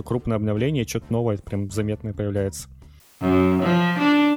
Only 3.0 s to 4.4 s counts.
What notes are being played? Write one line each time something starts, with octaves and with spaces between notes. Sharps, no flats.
F#2
F3
D4